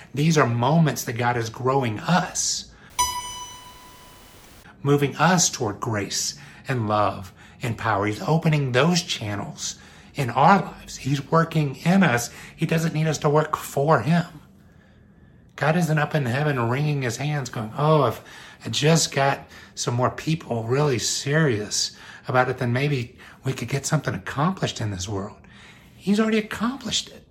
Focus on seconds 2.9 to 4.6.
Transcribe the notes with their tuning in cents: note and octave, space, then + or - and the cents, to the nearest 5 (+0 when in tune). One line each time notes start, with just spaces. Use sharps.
B5 +15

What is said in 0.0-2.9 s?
these are moments that God is growing us,